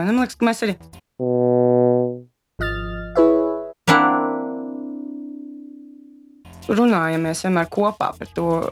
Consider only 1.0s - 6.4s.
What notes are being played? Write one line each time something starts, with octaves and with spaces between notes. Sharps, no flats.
B2
G#1 F3 D#5 F6 A6
E4 G#4 B4 C#5 E5
A#3 C4 D4 E4 F#5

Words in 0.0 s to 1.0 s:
Man liekas, ka mēs arī